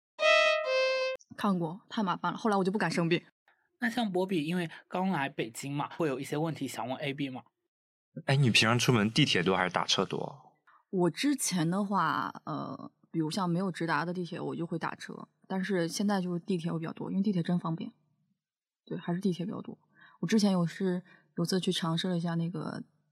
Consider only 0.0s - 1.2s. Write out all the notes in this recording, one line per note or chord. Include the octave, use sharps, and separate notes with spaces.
D#5 E5
C5